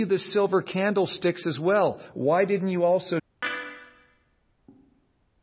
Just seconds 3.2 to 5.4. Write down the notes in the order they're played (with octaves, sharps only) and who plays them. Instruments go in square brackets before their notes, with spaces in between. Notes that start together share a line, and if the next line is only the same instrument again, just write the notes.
[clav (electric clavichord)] B3 D4 E4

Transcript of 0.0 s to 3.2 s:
you the silver candlesticks as well. Why didn't you also